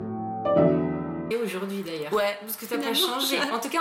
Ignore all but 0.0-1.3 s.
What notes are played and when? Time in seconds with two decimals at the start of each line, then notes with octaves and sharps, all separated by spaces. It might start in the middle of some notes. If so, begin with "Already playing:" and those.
Already playing: A2 F#3
0.45 D5
0.56 E2 D3 F#3 E5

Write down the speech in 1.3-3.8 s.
es aujourd'hui d'ailleurs. Ouais. Parce que t'as pas changé. En tout cas,